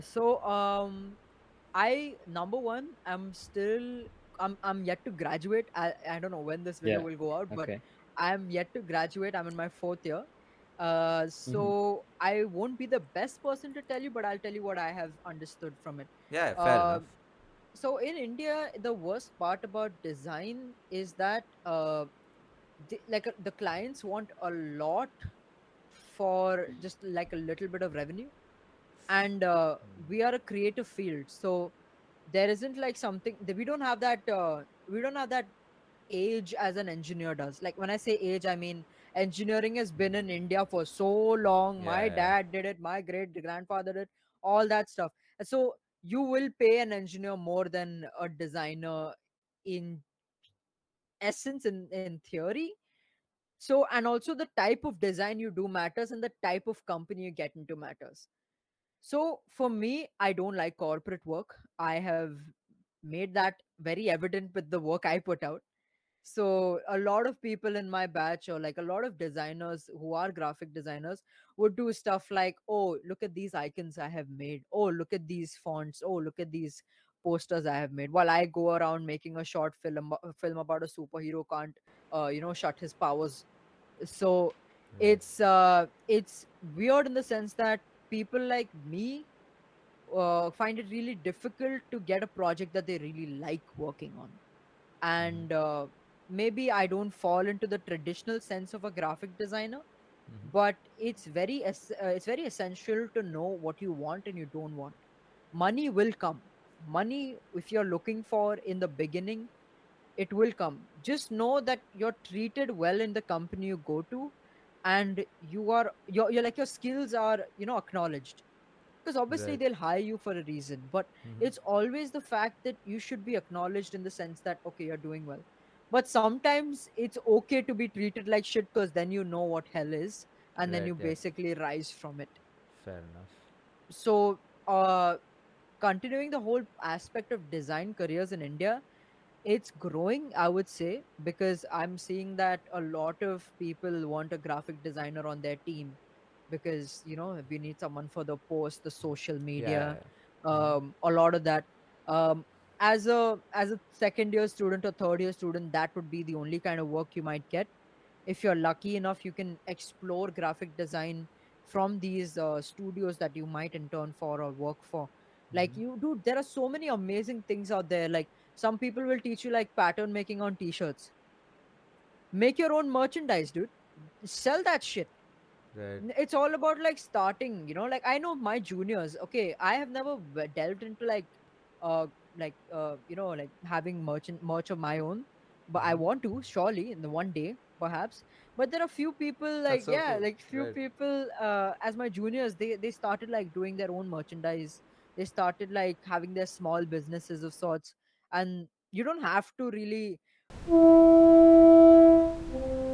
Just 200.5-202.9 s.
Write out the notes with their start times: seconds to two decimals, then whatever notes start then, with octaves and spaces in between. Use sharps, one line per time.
200.69 E4
202.51 C4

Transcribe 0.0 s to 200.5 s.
So um, I number one, I'm still I'm I'm yet to graduate. I I don't know when this video Yeah, will go out, but Okay. I'm yet to graduate. I'm in my fourth year. Uh, so I won't be the best person to tell you, but I'll tell you what I have understood from it. Yeah, fair Uh, enough. so in India, the worst part about design is that uh, the, like uh, the clients want a lot for just like a little bit of revenue, and uh, we are a creative field, so there isn't like something that we don't have that uh, we don't have that age as an engineer does. Like when I say age, I mean engineering has been in India for so long. My Yeah, yeah. dad did it, my great grandfather did all that stuff. So you will pay an engineer more than a designer in essence in, in theory. So and also the type of design you do matters and the type of company you get into matters. So for me, I don't like corporate work. I have made that very evident with the work I put out. So a lot of people in my batch or like a lot of designers who are graphic designers would do stuff like, oh, look at these icons I have made. Oh, look at these fonts. Oh, look at these posters I have made. While I go around making a short film film about a superhero can't, uh, you know, shut his powers. So it's uh, it's weird in the sense that people like me uh, find it really difficult to get a project that they really like working on and uh, maybe i don't fall into the traditional sense of a graphic designer Mhm. but it's very es- uh, it's very essential to know what you want and you don't want money will come money if you're looking for in the beginning it will come just know that you're treated well in the company you go to and you are you're, you're like your skills are you know acknowledged because obviously Right. they'll hire you for a reason but Mhm. it's always the fact that you should be acknowledged in the sense that okay you're doing well but sometimes it's okay to be treated like shit because then you know what hell is and then you yeah. basically rise from it fair enough. so uh continuing the whole aspect of design careers in india it's growing i would say because i'm seeing that a lot of people want a graphic designer on their team because you know we need someone for the post the social media Yeah. um, a lot of that um, as a as a second year student or third year student that would be the only kind of work you might get. If you're lucky enough you can explore graphic design from these uh, studios that you might intern for or work for. Like Mhm. you dude there are so many amazing things out there. Like some people will teach you like pattern making on t-shirts. Make your own merchandise dude. Sell that shit. Right. It's all about like starting you know? Like i know my juniors okay i have never delved into like uh like uh you know like having merchant merch of my own. But i Mhm. want to surely in the one day perhaps. But there are few people like so yeah cool. like few Right. people uh as my juniors they they started like doing their own merchandise. They started like having their small businesses of sorts. And you don't have to really